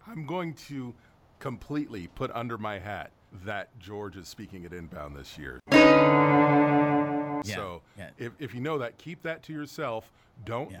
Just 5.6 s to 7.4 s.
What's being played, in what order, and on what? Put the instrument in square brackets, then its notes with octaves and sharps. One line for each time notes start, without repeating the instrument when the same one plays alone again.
[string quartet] D3 [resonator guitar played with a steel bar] C#4 D#4 B4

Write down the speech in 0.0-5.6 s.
I'm going to completely put under my hat that George is speaking at Inbound this year.